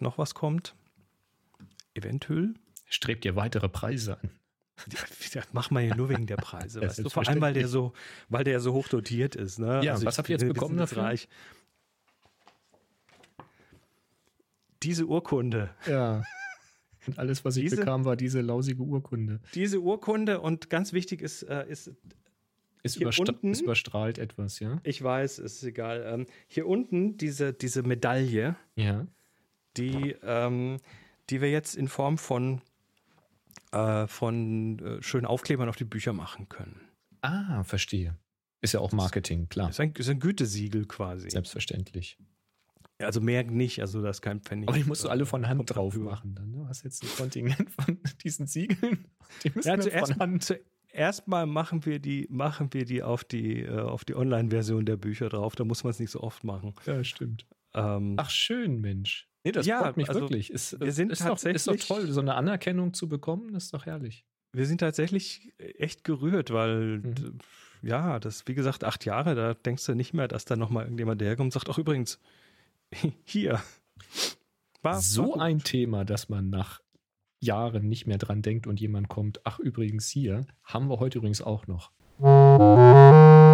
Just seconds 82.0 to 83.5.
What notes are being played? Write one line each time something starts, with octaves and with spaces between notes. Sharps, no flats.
C#3
G#2
B2
C#3
D#3